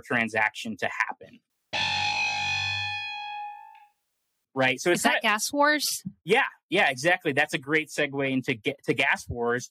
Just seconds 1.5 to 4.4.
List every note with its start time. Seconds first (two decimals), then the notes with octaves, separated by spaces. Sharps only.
1.74 G#5 A5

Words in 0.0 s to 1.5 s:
transaction to happen?